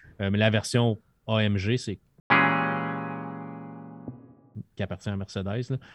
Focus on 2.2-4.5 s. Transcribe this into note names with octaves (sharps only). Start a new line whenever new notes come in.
A#2 E3 G#3 C#4 G4 G#4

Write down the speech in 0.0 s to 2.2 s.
Euh, mais la version AMG, c'est